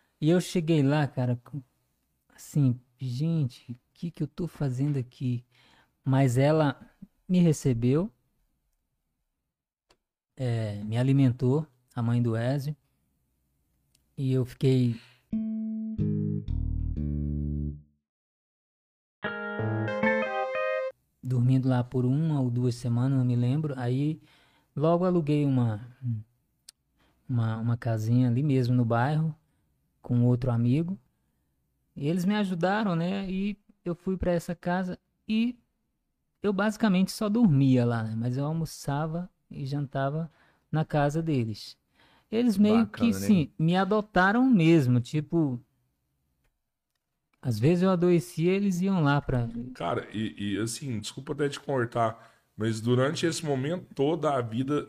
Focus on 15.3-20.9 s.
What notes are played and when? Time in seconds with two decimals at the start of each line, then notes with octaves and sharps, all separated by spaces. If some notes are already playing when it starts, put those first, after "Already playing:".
15.33 A3
15.98 G#2 D#3 G#3
16.48 D#1
16.97 D2
19.24 G#3 A#4 F6
19.59 A2
19.88 C5
20.03 A3 A4 C5
20.22 G4 D#5
20.55 D#5